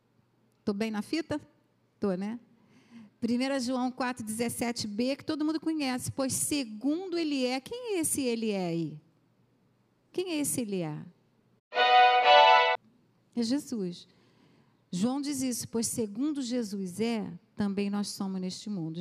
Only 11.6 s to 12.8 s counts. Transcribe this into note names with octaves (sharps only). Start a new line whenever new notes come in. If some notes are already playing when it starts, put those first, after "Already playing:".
B4 D#5 F5 F#5
B4 D5 E5 F#5 A5 B5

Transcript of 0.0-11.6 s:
Estou bem na fita? Estou, né? 1 João 4,17b, que todo mundo conhece, pois segundo ele é, quem é esse ele é aí? Quem é esse ele é?